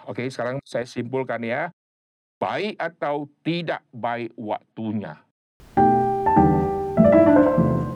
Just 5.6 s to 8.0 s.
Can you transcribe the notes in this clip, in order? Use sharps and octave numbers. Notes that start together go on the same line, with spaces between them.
B2 A3 G4 G5
A5
E2 D3 G3 G4 G5
G2 F3 A3 E5
D5
E4 E5
D4 D5
C5
C5
E2 C3 F3 A3